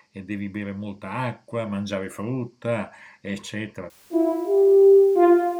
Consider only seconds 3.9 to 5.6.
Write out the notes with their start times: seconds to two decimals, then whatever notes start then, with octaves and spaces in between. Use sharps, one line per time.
4.12 E4 F4
4.47 G4
5.17 F4